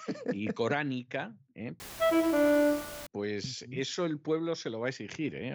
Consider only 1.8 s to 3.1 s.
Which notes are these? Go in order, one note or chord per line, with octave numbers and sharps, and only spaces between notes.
E5
E4
E4
D4